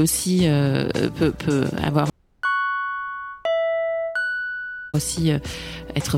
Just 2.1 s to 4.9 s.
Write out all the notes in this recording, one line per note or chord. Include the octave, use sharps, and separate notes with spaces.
C#6 F#6
E5
F#6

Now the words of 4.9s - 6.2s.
aussi être